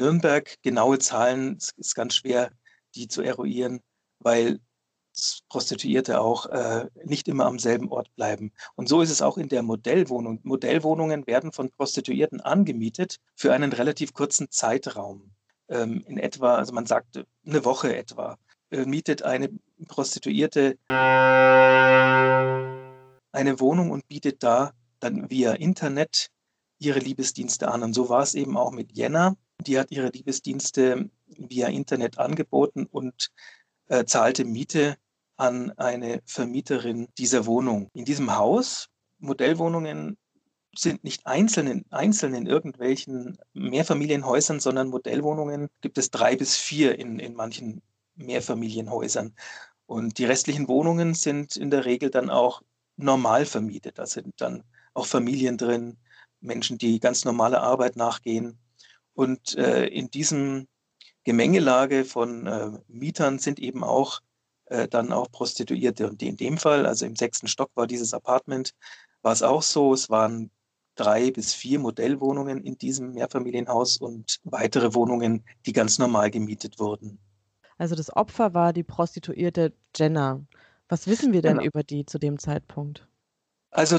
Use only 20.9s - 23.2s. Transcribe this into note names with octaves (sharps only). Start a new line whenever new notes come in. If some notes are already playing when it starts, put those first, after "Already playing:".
Already playing: C3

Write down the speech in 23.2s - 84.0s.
eine Wohnung und bietet da dann via Internet ihre Liebesdienste an. Und so war es eben auch mit Jenna. Die hat ihre Liebesdienste via Internet angeboten und äh, zahlte Miete an eine Vermieterin dieser Wohnung. In diesem Haus, Modellwohnungen sind nicht einzeln in, einzeln in irgendwelchen Mehrfamilienhäusern, sondern Modellwohnungen gibt es drei bis vier in, in manchen Mehrfamilienhäusern. Und die restlichen Wohnungen sind in der Regel dann auch normal vermietet. Da sind dann auch Familien drin, Menschen, die ganz normale Arbeit nachgehen. Und äh, in diesem Gemengelage von äh, Mietern sind eben auch äh, dann auch Prostituierte. Und in dem Fall, also im sechsten Stock war dieses Apartment, war es auch so. Es waren drei bis vier Modellwohnungen in diesem Mehrfamilienhaus und weitere Wohnungen, die ganz normal gemietet wurden. Also das Opfer war die Prostituierte Jenna. Was wissen wir denn genau. über die zu dem Zeitpunkt? Also